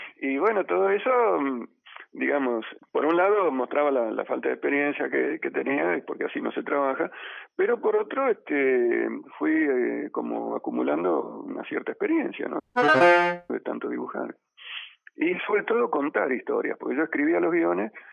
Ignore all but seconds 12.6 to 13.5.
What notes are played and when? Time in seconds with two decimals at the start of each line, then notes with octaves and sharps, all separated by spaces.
12.76 B3
12.82 D3
12.88 D#4
12.94 C3
13.00 F3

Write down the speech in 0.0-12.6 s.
Y bueno, todo eso, mm, digamos, por un lado mostraba la, falta de experiencia que, que, tenía, porque así no se trabaja, pero por otro, este, fui eh, como acumulando una cierta experiencia, ¿no?